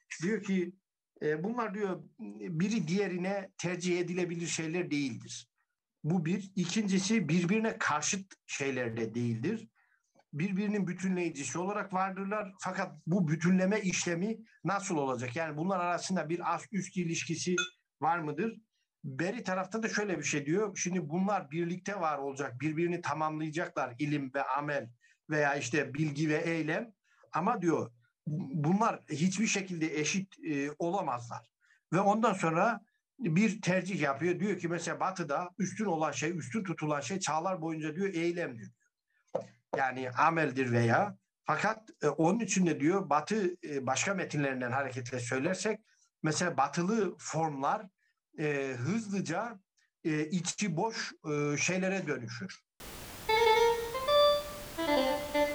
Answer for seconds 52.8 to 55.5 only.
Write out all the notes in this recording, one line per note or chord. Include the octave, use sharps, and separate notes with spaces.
A4
A#4
A4
A#4
C5
D5
E4
D4
C4
D4
D4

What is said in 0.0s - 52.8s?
Diyor ki e, bunlar diyor biri diğerine tercih edilebilir şeyler değildir. Bu bir. İkincisi birbirine karşıt şeyler de değildir. Birbirinin bütünleyicisi olarak vardırlar. Fakat bu bütünleme işlemi nasıl olacak? Yani bunlar arasında bir ast üst ilişkisi var mıdır? Beri tarafta da şöyle bir şey diyor. Şimdi bunlar birlikte var olacak. Birbirini tamamlayacaklar ilim ve amel veya işte bilgi ve eylem. Ama diyor bunlar hiçbir şekilde eşit e, olamazlar. Ve ondan sonra bir tercih yapıyor. Diyor ki mesela batıda üstün olan şey, üstün tutulan şey çağlar boyunca diyor eylemdir. Yani ameldir veya fakat e, onun için de diyor batı e, başka metinlerinden hareketle söylersek mesela batılı formlar e, hızlıca e, içi boş e, şeylere dönüşür.